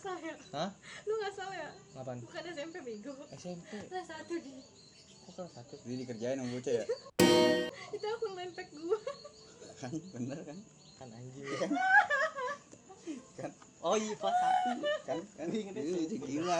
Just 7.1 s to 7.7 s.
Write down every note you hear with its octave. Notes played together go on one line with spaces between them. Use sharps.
B3 D#4 F4 B4